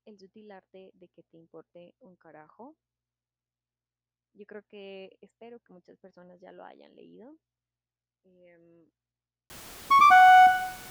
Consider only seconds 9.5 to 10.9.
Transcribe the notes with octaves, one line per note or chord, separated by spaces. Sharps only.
C#6
D6
F#5